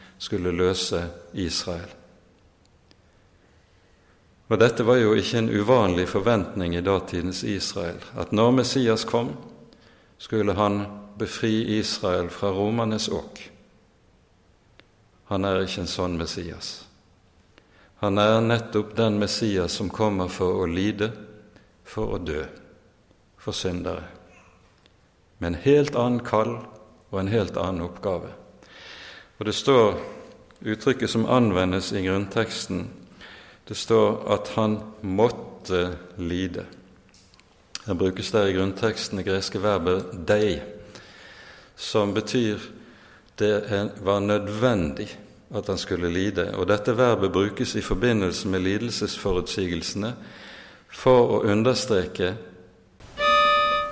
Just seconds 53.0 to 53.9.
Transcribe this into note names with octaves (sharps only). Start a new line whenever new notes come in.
D5 D#6